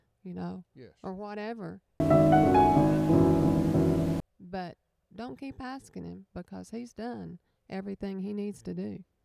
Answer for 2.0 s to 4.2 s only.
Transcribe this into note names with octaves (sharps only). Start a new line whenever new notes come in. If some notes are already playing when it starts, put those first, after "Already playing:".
Already playing: G#1 F#2 D#3 E5
G#1 E5
F#5
F#2 D#3
G#5
G#1
F#2 E3
G#1
F#2 E3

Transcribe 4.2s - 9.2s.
But don't keep asking him because he's done everything he needs to do.